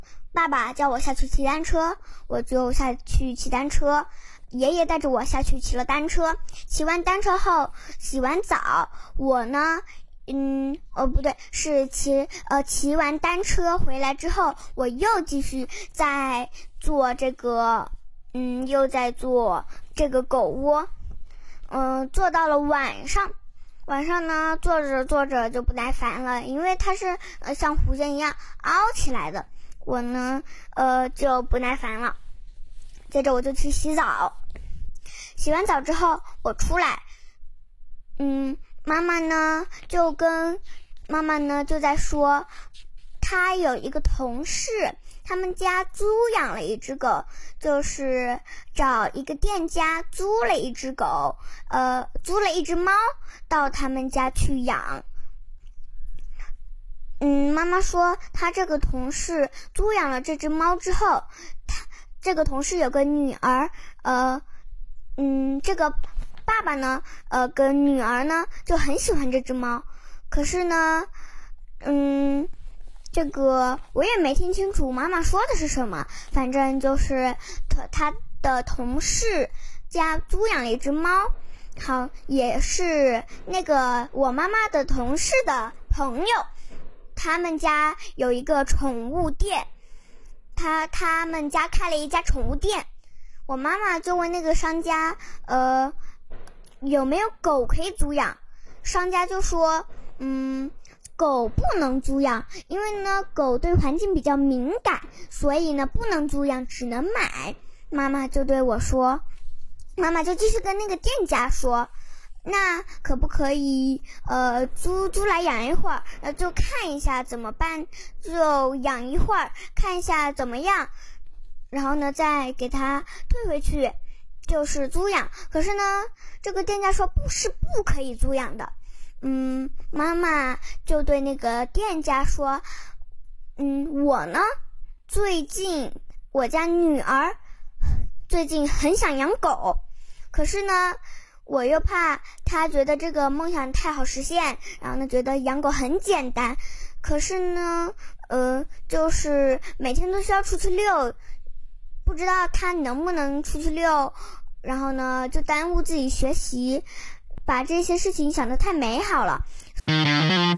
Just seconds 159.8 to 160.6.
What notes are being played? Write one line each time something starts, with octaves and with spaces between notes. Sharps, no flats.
D#3
D3
D#3
F#3
F3